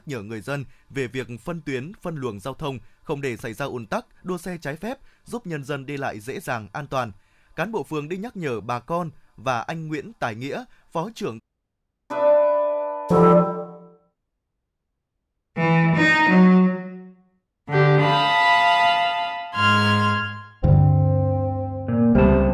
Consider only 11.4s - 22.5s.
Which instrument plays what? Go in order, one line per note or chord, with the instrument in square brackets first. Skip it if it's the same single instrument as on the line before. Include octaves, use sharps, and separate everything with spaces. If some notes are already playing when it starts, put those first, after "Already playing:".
[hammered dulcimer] D4 B4 E5
[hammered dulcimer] D3 D#3 G3 [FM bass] F3 [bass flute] A4
[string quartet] E3
D#4
F#3
D3 G4
F5 A5 B5 D#6
G#2 C6 F6 G#6
[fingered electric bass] D2 G2 D3 [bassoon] C4
[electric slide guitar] A#2
[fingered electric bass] C#2 [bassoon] C3 [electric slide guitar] G3 B3 A5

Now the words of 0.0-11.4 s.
nhở người dân về việc phân tuyến, phân luồng giao thông, không để xảy ra ùn tắc, đua xe trái phép, giúp nhân dân đi lại dễ dàng, an toàn. Cán bộ phường đi nhắc nhở bà con và anh Nguyễn Tài Nghĩa, Phó trưởng